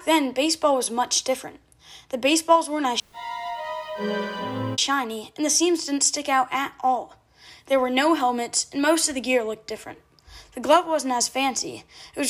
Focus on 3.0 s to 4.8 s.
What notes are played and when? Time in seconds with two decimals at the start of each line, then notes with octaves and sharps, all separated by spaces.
3.15 F5 A#5 B5
3.56 D#5 B5
3.98 F#3 G#3 B4 D5 B5 G6
4.41 A2 C4